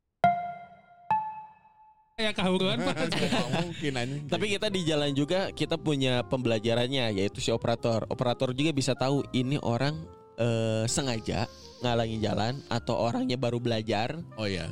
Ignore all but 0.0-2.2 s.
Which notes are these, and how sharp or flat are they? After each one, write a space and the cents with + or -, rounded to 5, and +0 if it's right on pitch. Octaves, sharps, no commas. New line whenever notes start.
F5 +5
A5 -25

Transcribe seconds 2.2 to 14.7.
Ya kahuruan Pak. Mungkin anjing. Tapi kita di jalan juga kita punya pembelajarannya yaitu si operator. Operator juga bisa tahu ini orang eh, sengaja ngalangin jalan atau orangnya baru belajar oh iya.